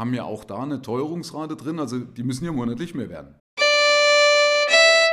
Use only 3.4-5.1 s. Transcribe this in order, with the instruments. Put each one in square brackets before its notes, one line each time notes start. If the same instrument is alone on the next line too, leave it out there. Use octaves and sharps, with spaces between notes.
[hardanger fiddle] D5
E5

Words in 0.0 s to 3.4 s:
haben ja auch da eine Teuerungsrate drin, also die müssen ja monatlich mehr werden.